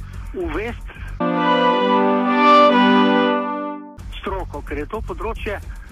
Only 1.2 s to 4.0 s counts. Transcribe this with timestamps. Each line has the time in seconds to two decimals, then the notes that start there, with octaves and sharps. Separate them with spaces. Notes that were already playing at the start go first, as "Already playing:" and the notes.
Already playing: F3 B3 D4
1.39 B4 B5
1.83 G3 B3 D4
2.28 D4 D5
2.72 G3 B3 D4 B4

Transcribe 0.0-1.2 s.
uvesti